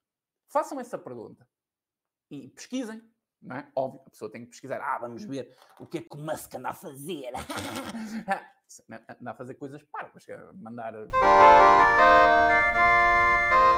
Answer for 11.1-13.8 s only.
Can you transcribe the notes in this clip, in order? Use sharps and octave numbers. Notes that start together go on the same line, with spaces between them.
C5
G3 D4 F4 G4 A#4
A4 C5
G4 A#4
A#4 D5
A#3 D#4 C5 D#5
D5 F5
A#3 F4 D5 F5
A#3 F4 C5 D#5